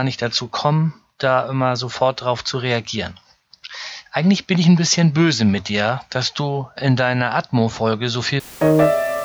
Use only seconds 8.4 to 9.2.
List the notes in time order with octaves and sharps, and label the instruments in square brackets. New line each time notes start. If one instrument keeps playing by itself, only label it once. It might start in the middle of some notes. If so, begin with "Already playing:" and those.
[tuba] D#3 [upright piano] C#5 D#5
[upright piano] D5 E5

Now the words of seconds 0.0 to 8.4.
nicht dazu komme, da immer sofort drauf zu reagieren. Eigentlich bin ich ein bisschen böse mit dir, dass du in deiner Atmo-Folge so viel